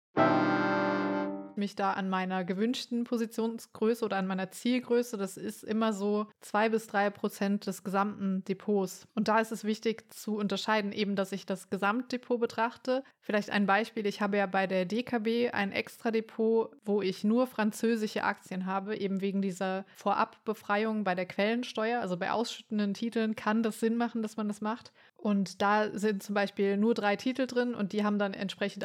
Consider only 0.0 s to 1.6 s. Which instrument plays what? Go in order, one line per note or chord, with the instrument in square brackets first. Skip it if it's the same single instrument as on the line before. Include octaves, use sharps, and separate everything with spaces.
[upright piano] B1 B2 [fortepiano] D#3 E5 G5 [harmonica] F3 [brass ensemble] G3 D4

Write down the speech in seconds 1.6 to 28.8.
mich da an meiner gewünschten Positionsgröße oder an meiner Zielgröße. Das ist immer so zwei bis drei Prozent des gesamten Depots. Und da ist es wichtig zu unterscheiden, eben, dass ich das Gesamtdepot betrachte. Vielleicht ein Beispiel. Ich habe ja bei der DKB ein Extra-Depot, wo ich nur französische Aktien habe, eben wegen dieser Vorabbefreiung bei der Quellensteuer. Also bei ausschüttenden Titeln kann das Sinn machen, dass man das macht. Und da sind zum Beispiel nur drei Titel drin und die haben dann entsprechend